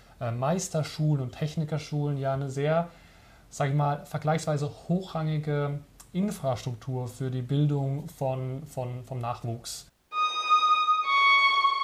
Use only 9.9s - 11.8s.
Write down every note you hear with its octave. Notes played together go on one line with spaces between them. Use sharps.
D#6
C#6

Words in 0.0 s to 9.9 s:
äh, Meisterschulen und Technikerschulen ja eine sehr, sage ich mal, vergleichsweise hochrangige Infrastruktur für die Bildung von, von, vom Nachwuchs.